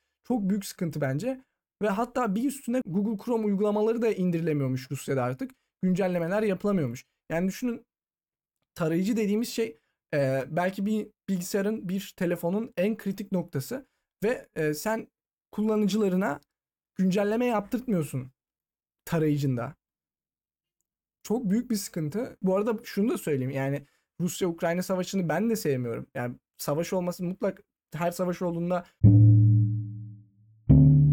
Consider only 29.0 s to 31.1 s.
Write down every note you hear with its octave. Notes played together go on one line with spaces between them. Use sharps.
A2 G3 D4
D2 D3 A3 C4